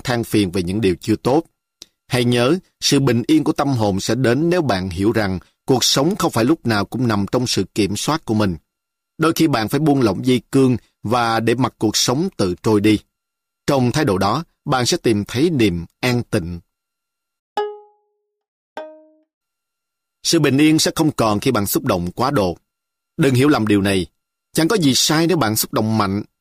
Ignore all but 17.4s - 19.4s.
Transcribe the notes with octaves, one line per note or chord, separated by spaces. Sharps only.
G#4
D#4